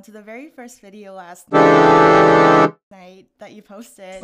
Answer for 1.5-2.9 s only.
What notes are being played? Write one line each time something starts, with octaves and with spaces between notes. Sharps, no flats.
C#3 E3 G#3 D4 G4 A4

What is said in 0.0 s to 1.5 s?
to the very first video last